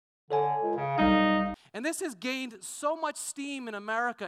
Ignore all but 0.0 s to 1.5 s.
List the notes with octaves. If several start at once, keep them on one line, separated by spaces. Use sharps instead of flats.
D3 A4 C#5 G#5
C#2
C#3
B1 G3 D#4 F5